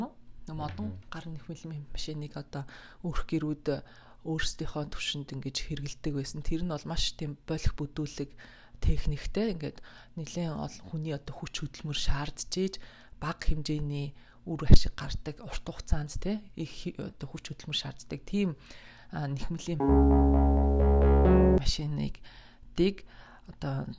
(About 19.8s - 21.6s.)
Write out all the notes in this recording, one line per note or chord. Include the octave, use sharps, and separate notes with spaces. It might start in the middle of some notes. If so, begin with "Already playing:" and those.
Already playing: C#3
C#2
C#2
C#2
C#2
C#2
C#2
F#3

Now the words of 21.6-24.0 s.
машиныг дэг одоо